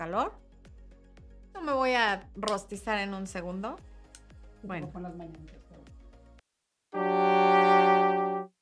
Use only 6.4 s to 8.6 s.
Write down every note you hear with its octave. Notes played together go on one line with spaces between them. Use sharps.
F#3 D4 G4